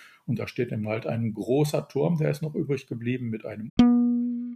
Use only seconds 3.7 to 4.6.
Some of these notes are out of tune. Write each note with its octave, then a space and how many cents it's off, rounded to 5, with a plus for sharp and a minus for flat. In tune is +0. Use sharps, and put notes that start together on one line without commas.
B3 -40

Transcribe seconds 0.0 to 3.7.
Und da steht eben halt ein großer Turm, der ist noch übrig geblieben mit einem